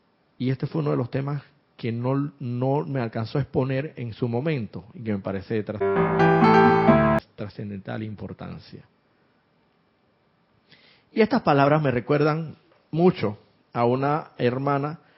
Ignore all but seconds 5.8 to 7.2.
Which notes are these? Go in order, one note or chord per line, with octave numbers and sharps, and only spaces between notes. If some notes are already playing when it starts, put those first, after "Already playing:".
Already playing: G2 G3
A1
E3 G4
A2 A4
G4
A2
D2 E4